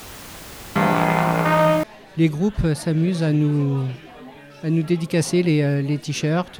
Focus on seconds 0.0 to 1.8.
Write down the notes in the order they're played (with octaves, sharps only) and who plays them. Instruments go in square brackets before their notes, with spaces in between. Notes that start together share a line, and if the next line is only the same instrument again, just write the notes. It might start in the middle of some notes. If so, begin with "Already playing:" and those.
[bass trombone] A#1 [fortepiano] G2 [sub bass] E3
[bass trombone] D#4